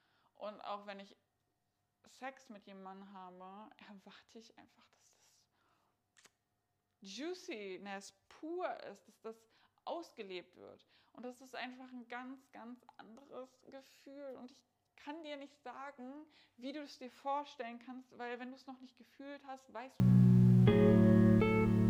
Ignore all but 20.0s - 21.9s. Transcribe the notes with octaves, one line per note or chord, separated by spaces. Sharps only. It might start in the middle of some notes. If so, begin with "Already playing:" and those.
Already playing: B2 F#3
A2 F#3 G#4
A4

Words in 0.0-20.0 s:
Und auch wenn ich Sex mit jemandem habe, erwarte ich einfach, dass das Juiciness pur ist, dass das ausgelebt wird. Und das ist einfach ein ganz, ganz anderes Gefühl. Und ich kann dir nicht sagen, wie du es dir vorstellen kannst, weil wenn du es noch nicht gefühlt hast, weißt